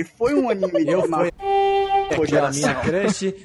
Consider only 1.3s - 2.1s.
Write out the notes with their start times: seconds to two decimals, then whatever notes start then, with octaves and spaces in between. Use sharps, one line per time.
1.42 G4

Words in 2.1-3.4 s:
aquela geração. minha crush